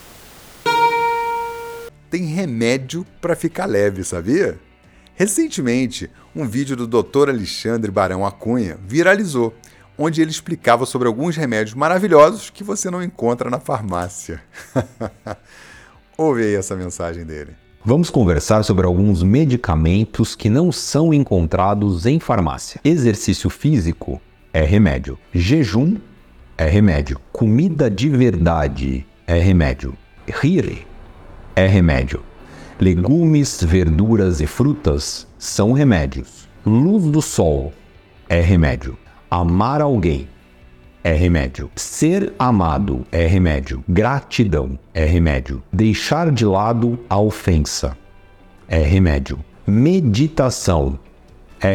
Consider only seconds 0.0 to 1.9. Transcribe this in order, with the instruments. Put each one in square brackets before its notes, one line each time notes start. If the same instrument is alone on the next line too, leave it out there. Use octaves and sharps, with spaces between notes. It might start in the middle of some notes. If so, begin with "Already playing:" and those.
[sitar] A#4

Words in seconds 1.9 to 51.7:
Tem remédio para ficar leve, sabia? Recentemente, um vídeo do Dr. Alexandre Barão Acunha viralizou, onde ele explicava sobre alguns remédios maravilhosos que você não encontra na farmácia. Ouve aí essa mensagem dele. Vamos conversar sobre alguns medicamentos que não são encontrados em farmácia. Exercício físico é remédio. Jejum é remédio. Comida de verdade é remédio. Rir é remédio. Legumes, verduras e frutas são remédios. Luz do sol é remédio. Amar alguém é remédio. Ser amado é remédio. Gratidão é remédio. Deixar de lado a ofensa é remédio. Meditação é